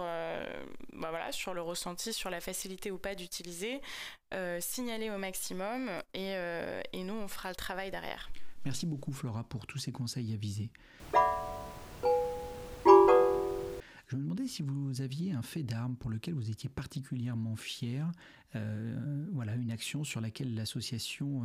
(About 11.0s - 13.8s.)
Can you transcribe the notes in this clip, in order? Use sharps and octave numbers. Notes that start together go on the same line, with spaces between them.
A4 D5 E5 F#5 B5 D6
B4 G#5
F4 G4 D5 G#5 B5 D6
B4 D5 F#5 A5 C#6 D#6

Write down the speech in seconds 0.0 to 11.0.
euh, bah voilà, sur le ressenti, sur la facilité ou pas d'utiliser, euh, signaler au maximum et, et nous, on fera le travail derrière. Merci beaucoup Flora pour tous ces conseils avisés.